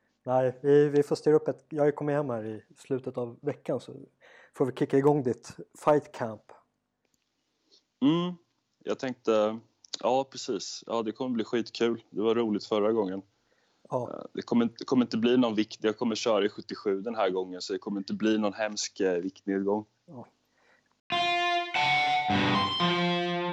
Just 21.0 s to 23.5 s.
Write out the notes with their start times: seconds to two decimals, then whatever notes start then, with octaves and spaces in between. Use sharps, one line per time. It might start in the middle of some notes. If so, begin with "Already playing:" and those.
21.12 F4
21.76 F#5 A5
22.30 G2 B2
22.55 C6
22.80 F3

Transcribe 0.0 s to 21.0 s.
Nej, vi, vi får styra upp ett, jag kommer hem här i slutet av veckan så får vi kicka igång ditt fight camp. Mm, jag tänkte, ja precis, ja det kommer bli skitkul. Det var roligt förra gången. Ja. Eh, det kommer, inte, kommer inte bli någon vikt, jag kommer köra i 77 den här gången så det kommer inte bli någon hemsk eh, viktnedgång. Ja.